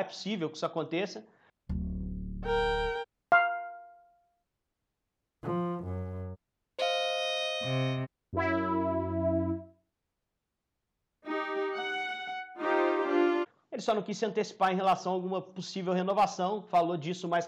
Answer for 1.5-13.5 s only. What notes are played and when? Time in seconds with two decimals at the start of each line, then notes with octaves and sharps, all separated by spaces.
1.69 D1 A1
2.46 A#4 G5
3.32 F5
5.43 F3
5.84 F#2
6.79 C5 D#5 F5
7.63 C3
8.33 F#2 E4
11.27 D#4 G4
11.74 F#5
12.60 D#4 F4 G4 C5
13.07 D4 F4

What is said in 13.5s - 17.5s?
Ele só não quis se antecipar em relação a alguma possível renovação, falou disso mais